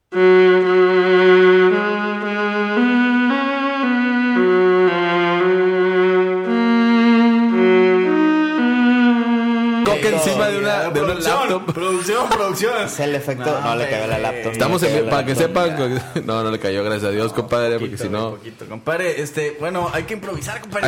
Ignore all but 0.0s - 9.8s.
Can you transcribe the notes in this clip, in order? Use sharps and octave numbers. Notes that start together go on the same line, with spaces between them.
F#3
F#3
G#3
G#3
B3
C#4
B3
F#3
F3
F#3
A#3
F#3
D#4
B3
A#3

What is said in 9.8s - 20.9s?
coca encima de una, de una Producción, laptop. Producción, producción. Es el efecto. No, le cayó la laptop. Estamos en para que sepan. No, no le cayó, gracias a Dios, compadre, porque si no. Poquito, compadre, este, bueno, hay que improvisar, compadre.